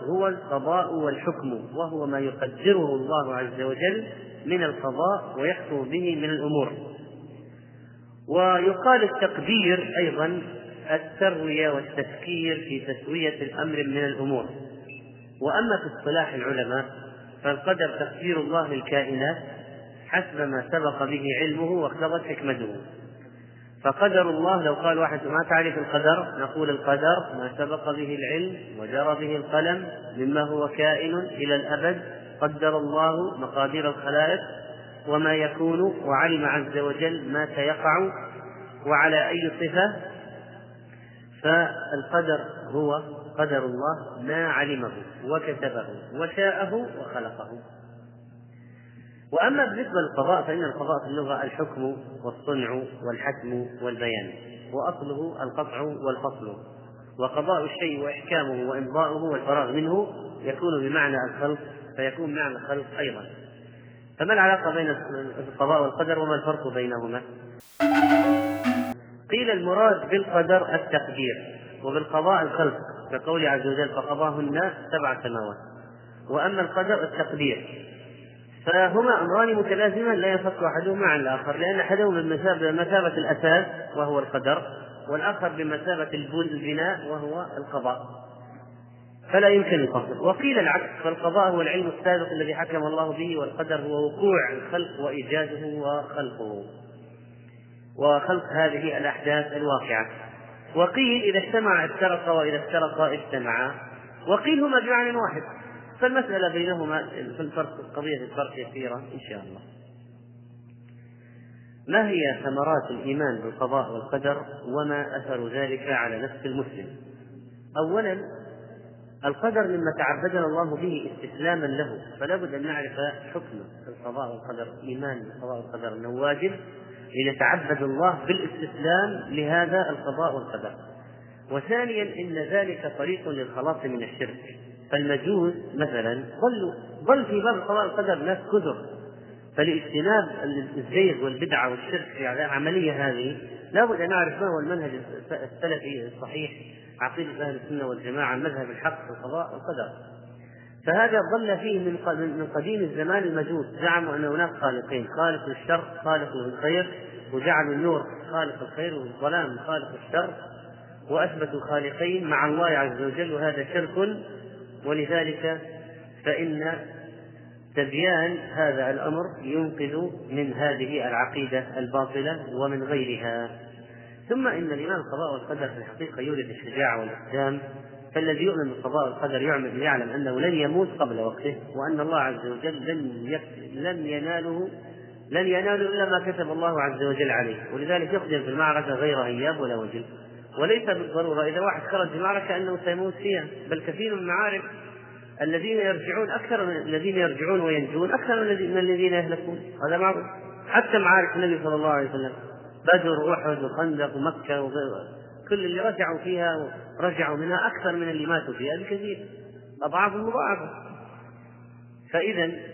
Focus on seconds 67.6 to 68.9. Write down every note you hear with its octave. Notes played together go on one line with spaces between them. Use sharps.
D4 E5
D4 G5
F#5
D4 E5
C#5
B3